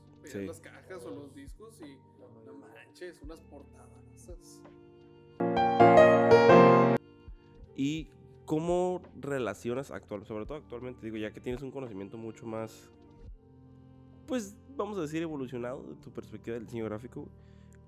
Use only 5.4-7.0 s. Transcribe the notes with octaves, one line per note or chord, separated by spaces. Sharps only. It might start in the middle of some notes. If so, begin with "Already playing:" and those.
Already playing: A#2 F3 A#3 C#4
G5
A#2 F3 A#3 C#4 F5
D#5
A#4
C3 F3 A#3 C#4 C5